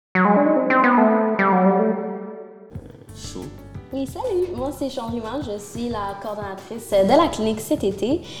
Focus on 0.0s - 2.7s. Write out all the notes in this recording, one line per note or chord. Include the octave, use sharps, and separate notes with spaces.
F#3
G#3
D4
D#4
C4
C4
B3
A3
G3
F#3
G3
A3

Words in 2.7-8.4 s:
Cho. Oui, salut, moi c'est Jean Riemann, je suis la coordonnatrice de la clinique cet été.